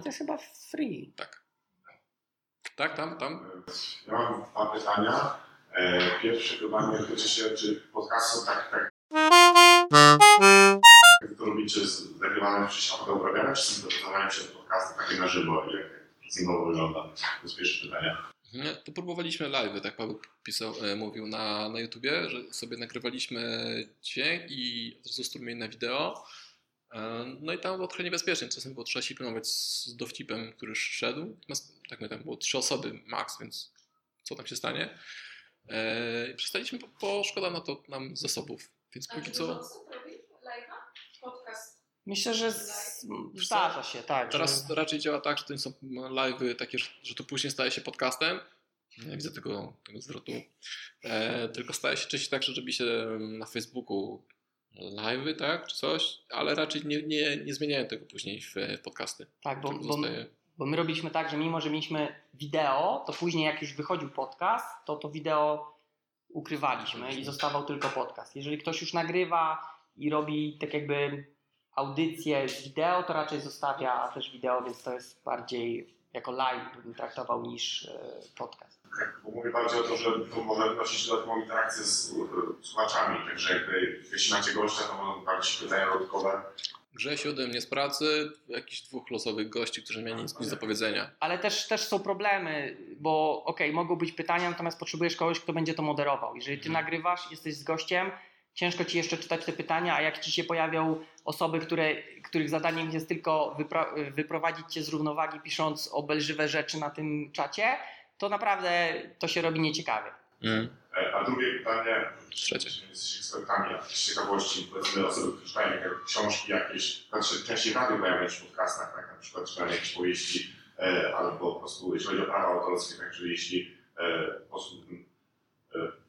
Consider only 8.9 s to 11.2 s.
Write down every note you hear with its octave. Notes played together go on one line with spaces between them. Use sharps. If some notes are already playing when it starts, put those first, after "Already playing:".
D#4
F4
F4
D3
G#4
G3
A#5
F5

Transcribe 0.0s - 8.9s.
to jest chyba free. Tak. Tak, tam, tam. Ja mam dwa pytania. E, Pierwsze pytanie dotyczy się, czy podcasty są tak, tak